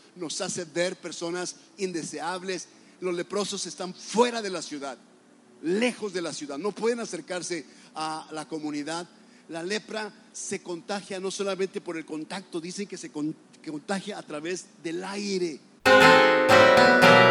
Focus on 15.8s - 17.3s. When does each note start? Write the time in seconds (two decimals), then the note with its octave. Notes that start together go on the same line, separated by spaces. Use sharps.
15.86 G#3 C4 F#4
16.00 C4 D#4 G#4 A4
16.49 F#3 G3 C4 E4 F#4
16.77 B3
17.02 B2 F#3 G3 A#3 E4 A#4